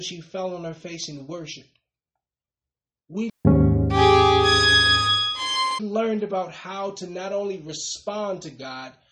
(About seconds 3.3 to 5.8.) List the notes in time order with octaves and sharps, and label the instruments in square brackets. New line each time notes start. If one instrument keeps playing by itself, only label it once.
[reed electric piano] D#2 G#2 C#4
[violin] G4 G#4
D#6 G#6
C6